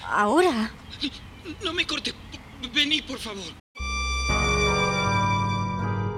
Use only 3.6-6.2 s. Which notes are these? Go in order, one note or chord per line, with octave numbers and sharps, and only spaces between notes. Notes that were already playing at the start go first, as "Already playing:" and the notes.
C2 D6
F#1 A#2 G#3 F#4
G3 B4 A#5
G#2
G#2 A#3 G4 G#4